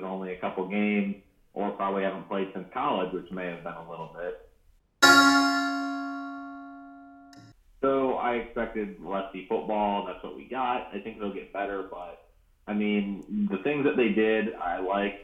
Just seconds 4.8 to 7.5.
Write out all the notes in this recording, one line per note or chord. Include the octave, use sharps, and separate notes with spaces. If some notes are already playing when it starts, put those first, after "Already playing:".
C#4 F4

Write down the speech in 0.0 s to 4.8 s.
only a couple games, or probably haven't played since college, which may have been a little bit.